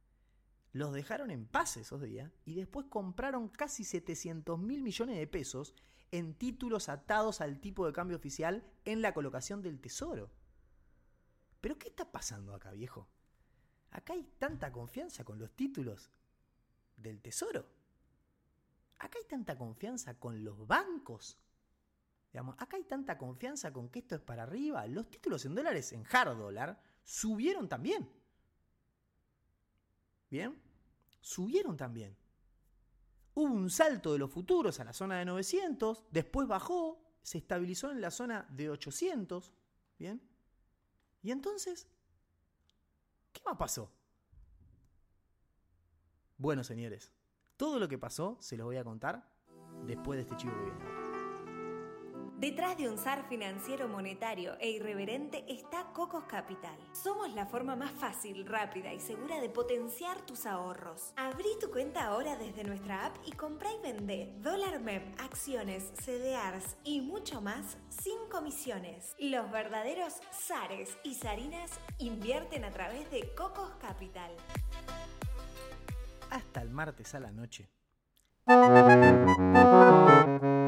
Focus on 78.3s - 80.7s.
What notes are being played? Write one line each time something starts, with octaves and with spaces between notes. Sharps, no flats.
B3 A5
B5
B2
A5
B2 G#5
F#2 A5
F#2
B5
F#2
B3 A5
F#3
B4
D#3
C#3 A4
C#3
C#3